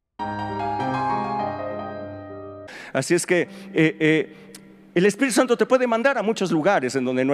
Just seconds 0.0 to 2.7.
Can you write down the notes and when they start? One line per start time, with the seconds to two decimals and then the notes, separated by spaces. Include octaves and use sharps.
0.19 G#2 G5 A#5
0.39 G5 A#5
0.49 G3
0.59 F5 G#5
0.79 C3 G5 A#5
0.94 G#5 C6
1.09 F3 G#3 A#5 C#6
1.24 F5 G#5
1.39 G2 D#5 G5
1.59 C5 D#5
1.70 F3 G#3
1.79 D#5 G5
1.98 G2
2.29 G3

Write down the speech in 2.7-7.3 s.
Así es que el Espíritu Santo te puede mandar a muchos lugares en donde no